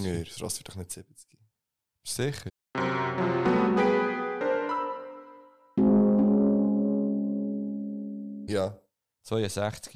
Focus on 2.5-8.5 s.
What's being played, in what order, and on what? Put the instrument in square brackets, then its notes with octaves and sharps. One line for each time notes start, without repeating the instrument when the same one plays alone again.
[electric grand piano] F#2 C3
C3 F3 F#3
F#3 G3 A3 B3 F#4
B3 G#4 B4 G5 B6 D7
D4 A#4 C5
B5 E6
[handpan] G#3 C4 F#4
C#4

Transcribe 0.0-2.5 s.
Jünger, das Ross wird doch nicht 70. Sicher?